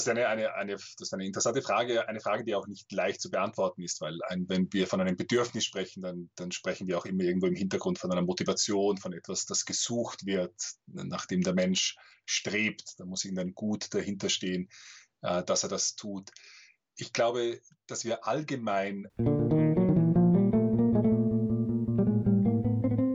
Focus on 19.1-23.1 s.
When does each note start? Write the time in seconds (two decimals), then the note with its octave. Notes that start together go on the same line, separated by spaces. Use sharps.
19.19 A#2
19.26 D3
19.39 A#2
19.51 D#3
19.58 A#2
19.76 A#2 F#3
19.89 D#3
19.96 A#2 E3
20.15 A#2 F3
20.34 A#2 G3
20.53 A#2 A3
20.73 A#2
20.79 A#3
20.92 A#2 G#3
21.04 A3
21.12 A#2
21.31 A#2
21.50 A#2
21.69 A#2
21.88 A#2
21.98 G3
22.07 A2 G#3
22.26 A2 G3
22.45 A2 A#3
22.64 A2 B3
22.84 A2 C4
22.91 B3
22.98 C4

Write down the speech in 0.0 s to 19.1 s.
ist eine, eine, eine, das ist eine interessante Frage, eine Frage, die auch nicht leicht zu beantworten ist, weil ein, wenn wir von einem Bedürfnis sprechen, dann, dann sprechen wir auch immer irgendwo im Hintergrund von einer Motivation, von etwas, das gesucht wird, nachdem der Mensch strebt. Da muss irgendein Gut dahinter stehen, äh, dass er das tut. Ich glaube, dass wir allgemein